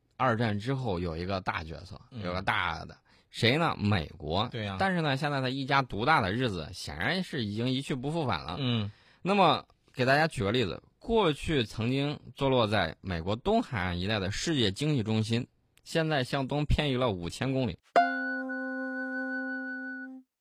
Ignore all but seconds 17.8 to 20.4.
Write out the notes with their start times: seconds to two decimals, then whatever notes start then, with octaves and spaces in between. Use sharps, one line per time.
17.96 C4 F5 F#6
18.49 F#6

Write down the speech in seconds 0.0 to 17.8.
二战之后有一个大角色，有个大的谁呢？美国。对呀。但是呢，现在他一家独大的日子显然是已经一去不复返了。嗯。那么给大家举个例子，过去曾经坐落在美国东海岸一带的世界经济中心，现在向东偏移了五千公里。